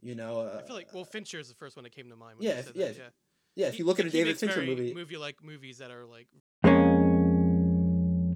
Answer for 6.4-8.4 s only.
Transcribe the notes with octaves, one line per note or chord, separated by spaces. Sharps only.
F2 G#3 A#3 C#4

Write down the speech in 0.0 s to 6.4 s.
you know, a, I feel like well, Fincher is the first one that came to mind. When Yeah, yeah, that, yeah. yeah, if you look at a David Fincher movie, movie like movies that are like